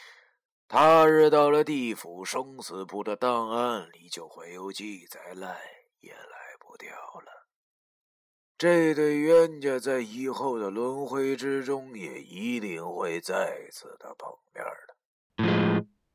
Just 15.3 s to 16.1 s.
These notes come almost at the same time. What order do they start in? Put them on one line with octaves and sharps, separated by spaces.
A2 F3 G#3